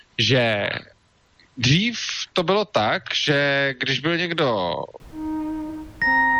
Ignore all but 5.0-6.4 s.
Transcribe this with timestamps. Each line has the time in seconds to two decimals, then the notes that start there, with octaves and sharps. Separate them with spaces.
5.13 D#4
6.02 C4 A#5 A#6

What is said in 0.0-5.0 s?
že dřív to bylo tak, že když byl někdo